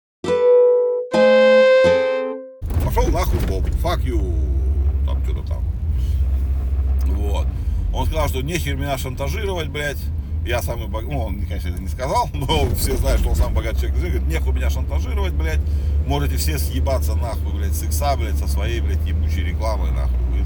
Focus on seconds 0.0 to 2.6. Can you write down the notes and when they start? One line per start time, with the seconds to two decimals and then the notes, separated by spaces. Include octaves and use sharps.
0.24 G4 A4 B4
1.13 A3 C5 D#5 G#5
1.84 C4 G#4 A4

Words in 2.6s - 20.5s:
Пошел нахуй, Боб, fuck you, там что-то там. сказал, что нехер меня шантажировать, блядь. Я самый богатый, ну, он, конечно, это не сказал, но все знают, что он самый богатый человек. Говорит, нехуй меня шантажировать, блядь. Можете все съебаться нахуй, блядь, с икса, блядь, со своей, блядь, ебучей рекламой, нахуй, вы